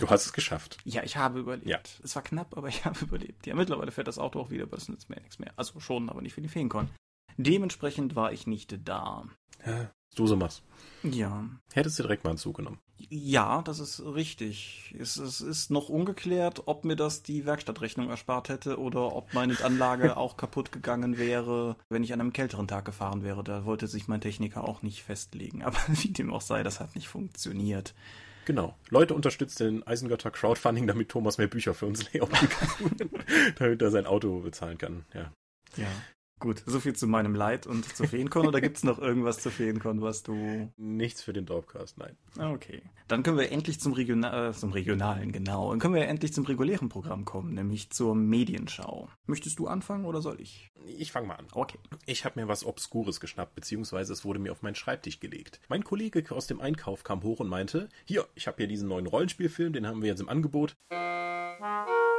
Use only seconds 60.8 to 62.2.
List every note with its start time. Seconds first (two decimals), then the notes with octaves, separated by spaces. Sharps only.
60.91 F3
61.62 G#3
61.86 F#4 A#4